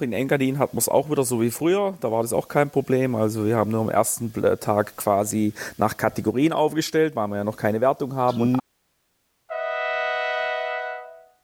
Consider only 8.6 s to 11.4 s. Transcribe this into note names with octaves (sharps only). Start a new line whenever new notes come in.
B4 D#5 E5 F#5